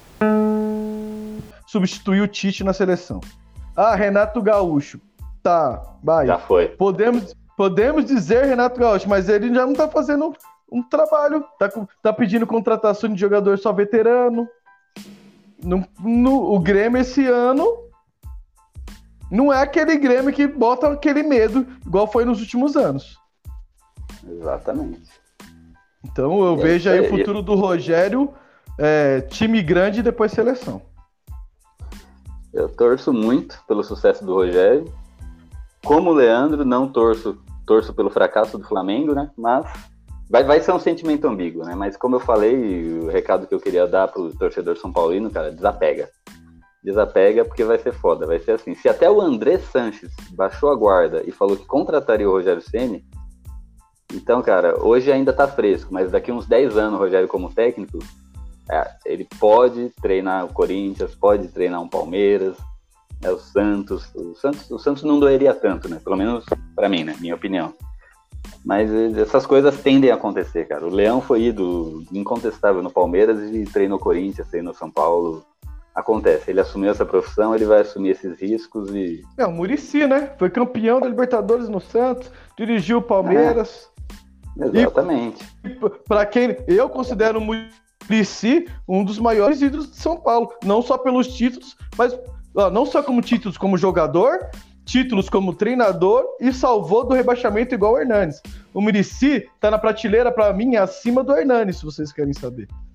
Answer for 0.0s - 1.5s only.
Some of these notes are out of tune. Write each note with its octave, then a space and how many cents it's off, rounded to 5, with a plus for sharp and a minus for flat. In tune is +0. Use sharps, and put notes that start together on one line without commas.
A3 -45